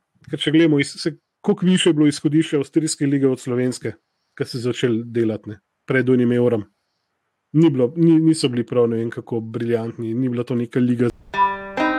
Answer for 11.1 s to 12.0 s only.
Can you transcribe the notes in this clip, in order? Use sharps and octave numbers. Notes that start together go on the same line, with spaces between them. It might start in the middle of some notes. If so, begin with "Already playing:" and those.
G3
C4 D#4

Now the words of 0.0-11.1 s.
Ker če gledamo, se koliko više je bilo izhodišče Avstrijske lige od Slovenske, ki so začeli delati ne, pred unim evrom. Ni bilo, ni, niso bili prav ne vem kako briljantni, ni bila to neka liga